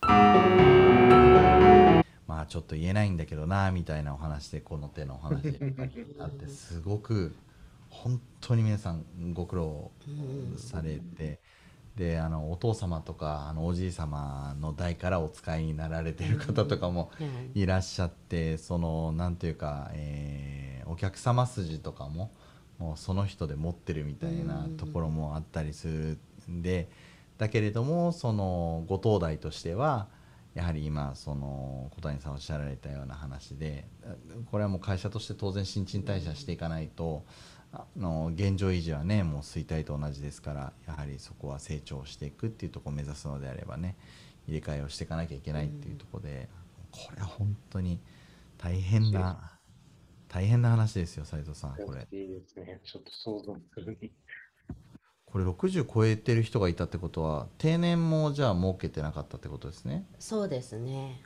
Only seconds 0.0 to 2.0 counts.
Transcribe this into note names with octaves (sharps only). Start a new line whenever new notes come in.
E6
G#2 D6
F#3
C#2
B2 F#3
D2 E6
D3 F#3
G#2
E3